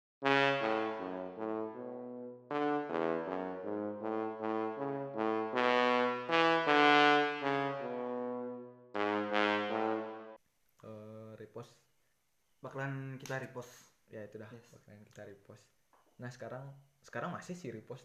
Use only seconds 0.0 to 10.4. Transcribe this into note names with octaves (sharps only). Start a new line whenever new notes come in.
C#3
A2
F#2
A2
B2
D3
E2
F#2
G#2
A2
A2
C#3
A2
B2
E3
D3
C#3
B2
G#2
G#2
A2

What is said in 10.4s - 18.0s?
eh, repost? Bakalan kita repost ya itu dah Yes. bakalan kita repost. Nah sekarang sekarang masih sih repost